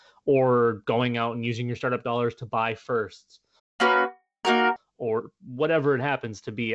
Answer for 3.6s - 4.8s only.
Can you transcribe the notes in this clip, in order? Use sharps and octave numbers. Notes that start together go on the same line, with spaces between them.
A#3 C#4 F#4 B4
A#3 D#4 F#4 A#4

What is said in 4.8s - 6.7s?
or whatever it happens to be.